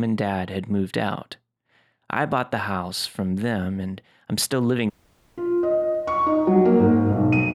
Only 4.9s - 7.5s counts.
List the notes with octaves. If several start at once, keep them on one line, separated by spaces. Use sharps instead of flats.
F4
D#5
C#6
D#4
F#3
A#3
G#2
B1
D#7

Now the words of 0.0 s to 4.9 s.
and dad had moved out. I bought the house from them, and I'm still living